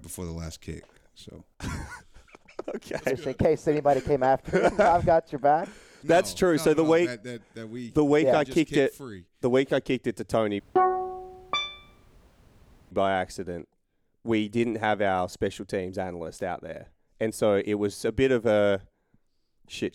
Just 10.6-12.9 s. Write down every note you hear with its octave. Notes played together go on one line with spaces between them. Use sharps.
F#4
D6